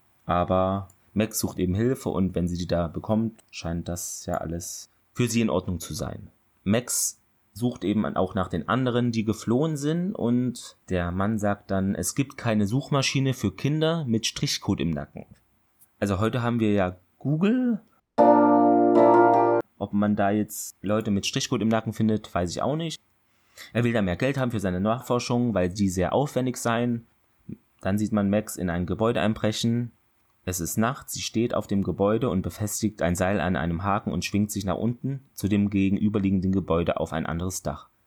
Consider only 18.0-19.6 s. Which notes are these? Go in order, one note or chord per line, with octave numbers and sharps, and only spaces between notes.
A#2 F3 A#3 D4
A#2 F3 A#3 E4
F4
G4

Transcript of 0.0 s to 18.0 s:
aber Max sucht eben Hilfe und wenn sie die da bekommt, scheint das ja alles für sie in Ordnung zu sein. Max sucht eben auch nach den anderen, die geflohen sind und der Mann sagt dann, es gibt keine Suchmaschine für Kinder mit Strichcode im Nacken. Also heute haben wir ja Google,